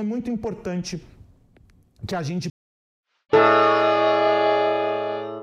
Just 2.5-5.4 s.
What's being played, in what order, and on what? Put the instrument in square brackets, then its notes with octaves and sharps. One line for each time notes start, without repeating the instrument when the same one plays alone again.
[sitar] A2 [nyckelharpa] G#4 D5 [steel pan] A4 [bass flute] D#5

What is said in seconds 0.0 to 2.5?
é muito importante que a gente